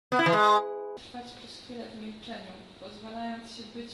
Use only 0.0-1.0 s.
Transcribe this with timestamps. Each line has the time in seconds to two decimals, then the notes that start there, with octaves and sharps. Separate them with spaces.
0.12 B3
0.19 E4
0.26 E3
0.33 G#3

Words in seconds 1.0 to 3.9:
trwać przez chwilę w milczeniu, pozwalając się być